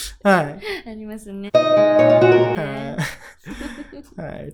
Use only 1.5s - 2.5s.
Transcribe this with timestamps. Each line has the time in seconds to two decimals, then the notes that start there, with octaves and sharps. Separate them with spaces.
1.54 D#4 D#5
1.77 G#3
1.99 A#2 C#5
2.10 F4
2.21 A#2 F#4
2.32 A#4